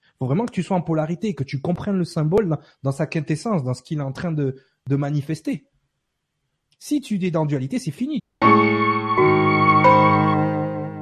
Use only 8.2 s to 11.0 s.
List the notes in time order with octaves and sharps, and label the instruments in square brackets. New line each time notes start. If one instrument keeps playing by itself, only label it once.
[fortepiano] A2 G#3 [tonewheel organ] C#6
[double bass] G#2 D#3 [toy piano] F#4
[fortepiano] C5 [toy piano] B5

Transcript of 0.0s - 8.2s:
Il faut vraiment que tu sois en polarité, que tu comprennes le symbole dans, sa quintessence, dans ce qu'il est en train de, de manifester. Si tu es dans dualité, c'est fini.